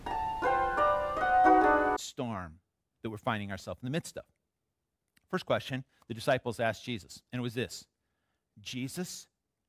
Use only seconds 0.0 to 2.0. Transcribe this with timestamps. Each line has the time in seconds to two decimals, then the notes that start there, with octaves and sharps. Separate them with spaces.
0.06 A5 A#5
0.42 F4 B4 C5 G5
0.77 D5 A#5
1.17 D#5 F#5
1.44 D#4 F#4 B4
1.61 D4 G#4